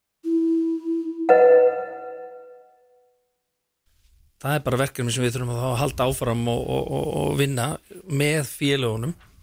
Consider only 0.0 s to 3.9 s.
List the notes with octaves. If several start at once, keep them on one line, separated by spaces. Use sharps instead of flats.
E4
B4 D#5 F#5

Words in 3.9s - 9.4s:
það er bara verkefni sem við þurfum að, halda áfram og, og, og, og vinna með félagunum